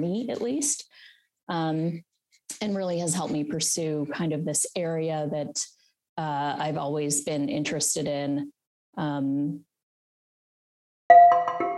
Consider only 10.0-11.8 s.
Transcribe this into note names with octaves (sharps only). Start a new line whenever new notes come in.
F5
C6
C6
G4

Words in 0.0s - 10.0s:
me, at least, um, and really has helped me pursue kind of this area that uh, I've always been interested in. Um,